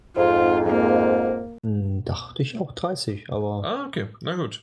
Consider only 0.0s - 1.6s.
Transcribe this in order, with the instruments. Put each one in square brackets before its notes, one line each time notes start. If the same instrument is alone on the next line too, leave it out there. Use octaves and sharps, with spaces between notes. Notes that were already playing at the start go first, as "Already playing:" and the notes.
[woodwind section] F2 G#2 [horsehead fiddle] F4
[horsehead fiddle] A#3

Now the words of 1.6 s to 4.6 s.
Hm, dachte ich auch 30, aber. Ah, okay. Na gut.